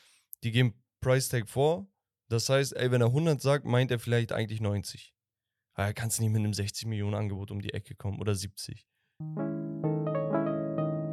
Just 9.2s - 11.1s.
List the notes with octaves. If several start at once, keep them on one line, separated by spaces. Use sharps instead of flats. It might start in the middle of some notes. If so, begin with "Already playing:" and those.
Already playing: D#3
G#3 C#4 E4
D#3 A4
D#5
C#5
G#3 C#4 E4
D#5
D#3 D#5